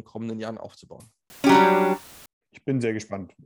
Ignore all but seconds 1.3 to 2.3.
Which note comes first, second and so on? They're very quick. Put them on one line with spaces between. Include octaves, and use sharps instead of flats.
C#4 G4 F#3 D4 G3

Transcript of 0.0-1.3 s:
kommenden Jahren aufzubauen.